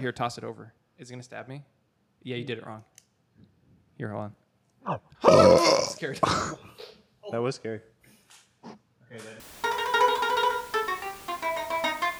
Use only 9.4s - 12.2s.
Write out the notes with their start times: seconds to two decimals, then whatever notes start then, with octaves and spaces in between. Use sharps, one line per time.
9.64 A#4
9.71 B4
9.78 A#4
9.86 B4
9.94 A#4
10.01 B4
10.08 A#4
10.15 B4
10.22 A#4
10.30 B4
10.37 A#4
10.43 B4
10.50 A#4
10.74 A4
10.88 F#4
11.02 G4
11.28 F4
11.42 E4
11.56 D#4
11.70 E4
11.84 D#4
12.02 F4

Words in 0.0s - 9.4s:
Here, toss it over. Is it gonna stab me? Yeah, you did it wrong. Here, hold on. Scared. That was scary. Okay,